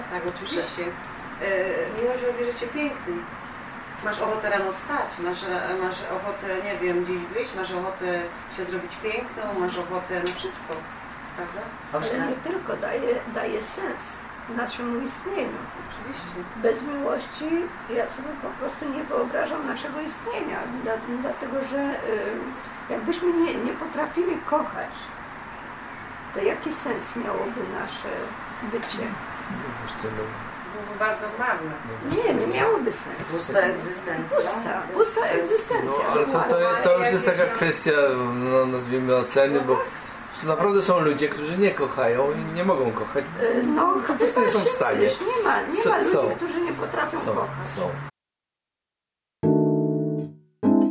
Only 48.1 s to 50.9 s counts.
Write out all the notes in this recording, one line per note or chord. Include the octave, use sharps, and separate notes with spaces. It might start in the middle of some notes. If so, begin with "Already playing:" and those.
D#3 A3 D4 F#4
G#3 C4 D4 E4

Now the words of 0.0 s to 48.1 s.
Tak, oczywiście. E, miłość robi życie pięknym. Masz ochotę rano wstać, masz, ra- masz ochotę, nie wiem, gdzieś wyjść, masz ochotę się zrobić piękną, masz ochotę na wszystko, prawda? Ale Oskar? nie tylko daje, daje sens naszemu istnieniu. Oczywiście. Bez miłości ja sobie po prostu nie wyobrażam naszego istnienia, dla, dlatego że y, jakbyśmy nie, nie potrafili kochać, to jaki sens miałoby nasze bycie? Byłoby bardzo marne. Nie, nie miałoby sensu. Pusta egzystencja. Pusta, pusta No, egzystencja. ale to, to, to już jest taka kwestia, no, nazwijmy oceny, bo naprawdę są ludzie, którzy nie kochają i nie mogą kochać. No, nie są w stanie. Nie ma, nie ma ludzi, są. którzy nie potrafią Są, kochać. są.